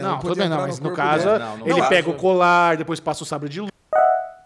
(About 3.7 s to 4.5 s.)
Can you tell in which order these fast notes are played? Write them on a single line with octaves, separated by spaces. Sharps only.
D#5 F#5 E5